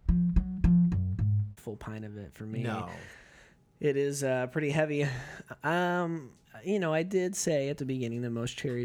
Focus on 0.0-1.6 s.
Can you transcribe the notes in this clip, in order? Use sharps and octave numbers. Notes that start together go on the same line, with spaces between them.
F3
F#3
F3
F#2
G#2